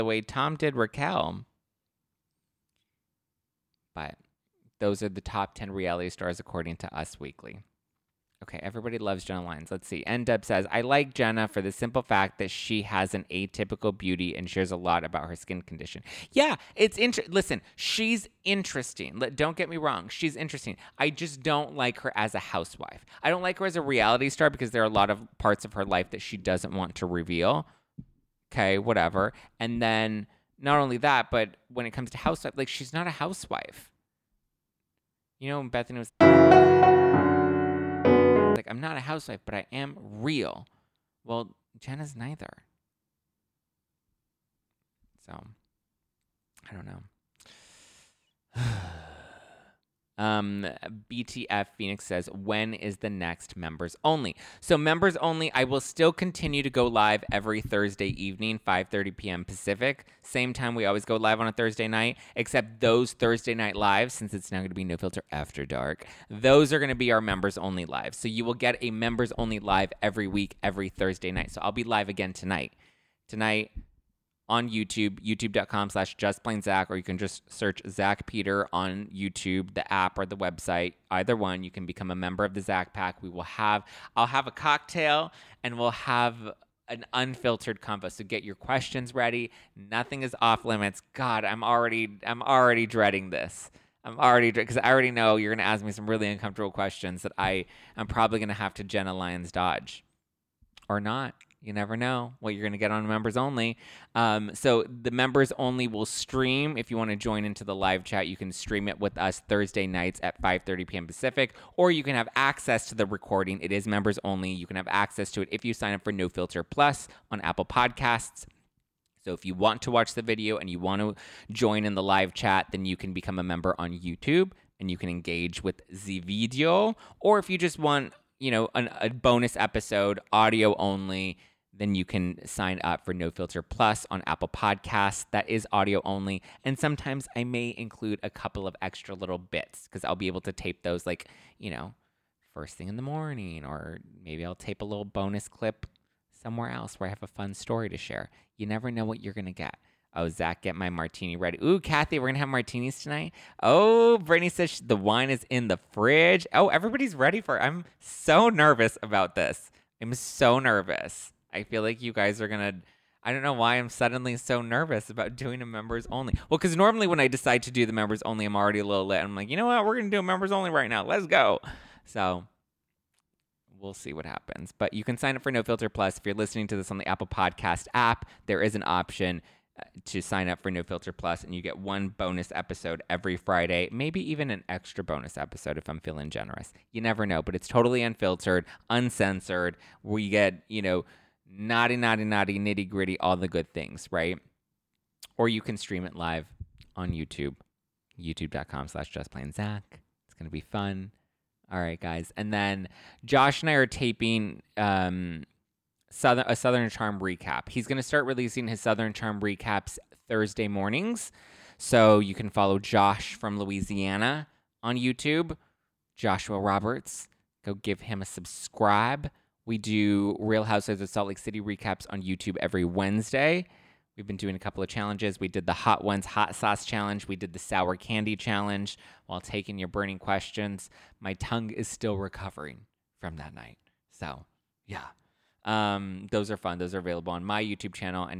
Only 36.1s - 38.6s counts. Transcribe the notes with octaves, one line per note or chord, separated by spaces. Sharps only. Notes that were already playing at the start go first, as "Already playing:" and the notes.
F#2 C#3 E3 E4
F#4
F#4
F#2 D3
F#2 D3 B3
G#3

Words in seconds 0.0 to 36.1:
the way Tom did Raquel. But those are the top 10 reality stars according to Us Weekly. Okay, everybody loves Jenna Lyons. Let's see. Ndeb says, I like Jenna for the simple fact that she has an atypical beauty and shares a lot about her skin condition. Yeah, it's interesting. Listen, she's interesting. Don't get me wrong. She's interesting. I just don't like her as a housewife. I don't like her as a reality star because there are a lot of parts of her life that she doesn't want to reveal. Okay, whatever. And then not only that, but when it comes to housewife, like she's not a housewife. You know, Bethenny was